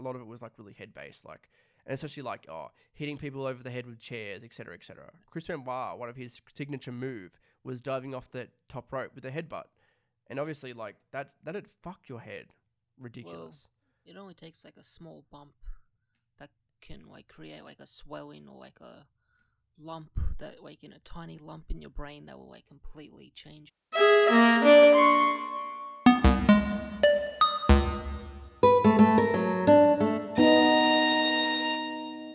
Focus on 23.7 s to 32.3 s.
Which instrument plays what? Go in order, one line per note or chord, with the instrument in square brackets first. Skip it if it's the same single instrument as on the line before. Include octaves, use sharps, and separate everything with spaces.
[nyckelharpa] G#4 E5
A#3
D4 D5
C6 C#6
[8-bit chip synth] B3
C2
G#3
D5
D#6
C#2
[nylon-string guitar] B4
A3
A3
A#4
F#3
D4
A3
[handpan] B3 D#4 [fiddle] A#5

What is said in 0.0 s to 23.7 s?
lot of it was like really head based like and especially like oh hitting people over the head with chairs etc etc. Chris Benoit one of his signature move was diving off the top rope with a headbutt, and obviously like that's that'd fuck your head ridiculous. it only takes like a small bump that can like create like a swelling or like a lump that like in a tiny lump in your brain that will like completely change